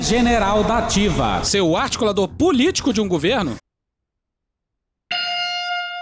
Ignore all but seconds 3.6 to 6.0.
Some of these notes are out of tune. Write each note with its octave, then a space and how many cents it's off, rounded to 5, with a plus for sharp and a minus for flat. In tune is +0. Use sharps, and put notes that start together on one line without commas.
F5 +25